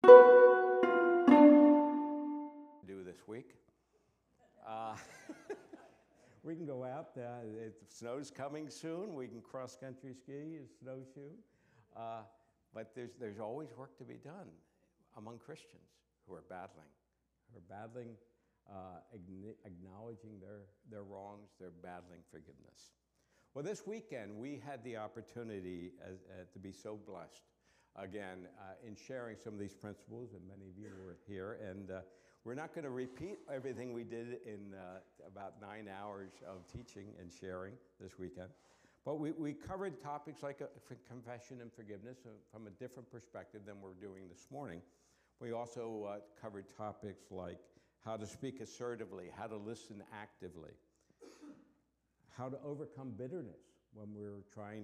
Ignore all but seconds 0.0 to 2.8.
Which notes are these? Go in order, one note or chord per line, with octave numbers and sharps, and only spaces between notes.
F#4 B4
F4
C#4 D4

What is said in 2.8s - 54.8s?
do this week. Uh, we can go out. It, snow's coming soon. We can cross country ski, snowshoe. Uh, but there's, there's always work to be done among Christians who are battling, who are battling, uh, acknowledging their, their wrongs, they're battling forgiveness. Well, this weekend we had the opportunity as, uh, to be so blessed again uh, in sharing some of these principles, and many of you were here. And uh, we're not going to repeat everything we did in uh, about nine hours of teaching and sharing this weekend. But we, we covered topics like uh, confession and forgiveness uh, from a different perspective than we're doing this morning. We also covered topics like how to speak assertively, how to listen actively, how to overcome bitterness when we're trying